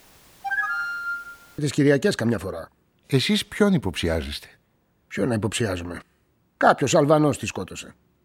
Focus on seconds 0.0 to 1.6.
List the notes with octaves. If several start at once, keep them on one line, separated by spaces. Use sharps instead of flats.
G5
G6
G#6
D#6
F6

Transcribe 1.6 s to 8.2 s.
τις Κυριακές καμιά φορά. Εσείς ποιον υποψιάζεστε; Ποιον να υποψιάζουμε; Κάποιος Αλβανός τη σκότωσε.